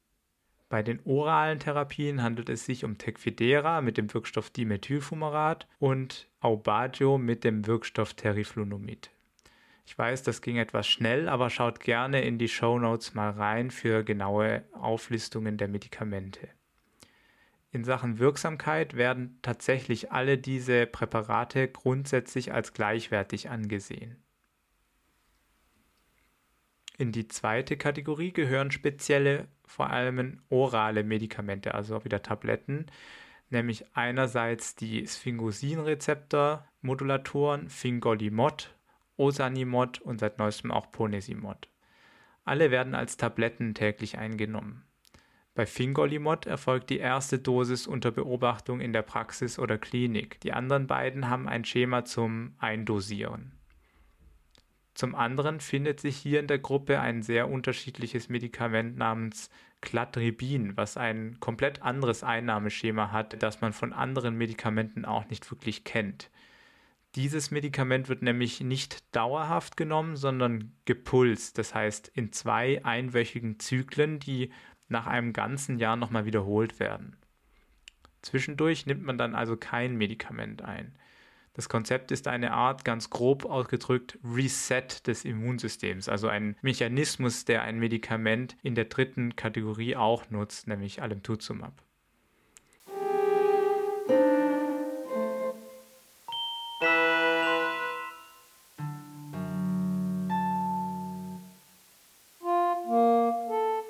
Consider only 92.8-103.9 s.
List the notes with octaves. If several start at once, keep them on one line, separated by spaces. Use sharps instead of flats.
G4 G#4
C4 D4 D#4
A3 C5
A#5 G7
E3 B4 E6 B6 E7
C6 F7
D3
F#2
A5
F4
A#3
A4